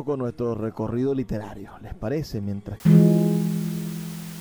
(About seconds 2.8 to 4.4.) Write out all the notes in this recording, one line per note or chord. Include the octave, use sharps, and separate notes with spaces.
E3 F3 G#3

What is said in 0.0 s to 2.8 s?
con nuestro recorrido literario, ¿les parece? Mientras